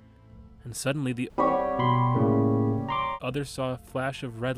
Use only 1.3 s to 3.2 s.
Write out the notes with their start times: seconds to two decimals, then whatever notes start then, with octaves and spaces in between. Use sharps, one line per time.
1.38 G3 C4 G4 C#5
1.79 B2 B5 C6
2.15 A2 C#3 A#3
2.89 A#5 C6 D6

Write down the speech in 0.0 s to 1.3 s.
And suddenly the